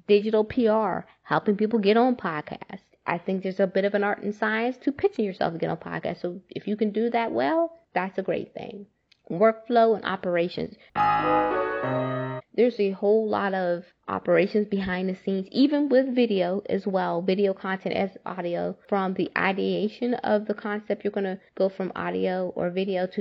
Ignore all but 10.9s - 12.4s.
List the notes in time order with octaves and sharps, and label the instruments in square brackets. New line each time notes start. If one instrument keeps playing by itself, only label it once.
[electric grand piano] G#1 G#5 D#6
[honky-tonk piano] D#4 B4
[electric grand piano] F#4 [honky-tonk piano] A4 C#5
[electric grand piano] C3 [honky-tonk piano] D#5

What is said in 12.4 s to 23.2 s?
There's a whole lot of operations behind the scenes, even with video as well, video content as audio. From the ideation of the concept, you're going to go from audio or video to